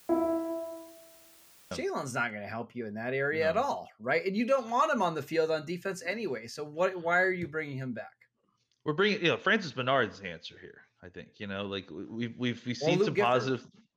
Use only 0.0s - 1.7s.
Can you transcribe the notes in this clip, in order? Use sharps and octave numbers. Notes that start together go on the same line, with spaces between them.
E4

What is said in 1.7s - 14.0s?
Jaylon's not going to help you in that area at all, right? And you don't want him on the field on defense anyway. So what? Why are you bringing him back? we're bringing you know Francis Bernard's answer here. I think you know like we- we've we've we've seen some Gifford. positive